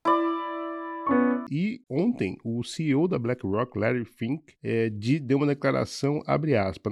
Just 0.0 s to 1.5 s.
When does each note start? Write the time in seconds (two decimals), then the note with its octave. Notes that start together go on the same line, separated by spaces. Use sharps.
0.05 E4 D5
1.07 B3 C#4 C#6